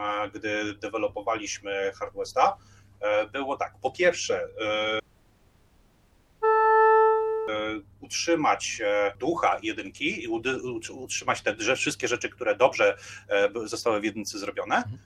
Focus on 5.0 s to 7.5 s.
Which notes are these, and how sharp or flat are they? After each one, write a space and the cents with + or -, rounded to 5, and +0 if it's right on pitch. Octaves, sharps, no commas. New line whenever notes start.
A4 +0